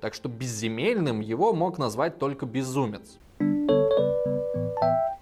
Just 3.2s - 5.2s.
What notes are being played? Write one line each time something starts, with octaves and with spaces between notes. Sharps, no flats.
D3 G3 B3 D4
D3 G3 B3 A4 C#5
C#5
C#3 G3 B3 B4 D5
C#3 G3 B3
A2 E3 B3
A5
A2 E3 B3 E5 G5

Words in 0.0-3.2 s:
Так что безземельным его мог назвать только безумец.